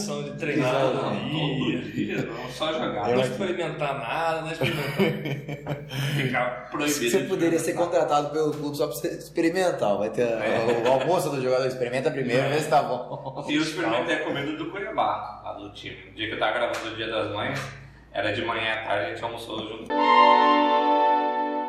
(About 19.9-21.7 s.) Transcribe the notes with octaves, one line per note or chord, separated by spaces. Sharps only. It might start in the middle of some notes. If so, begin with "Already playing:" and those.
Already playing: B3 D4 F#4 A4
A#5 C6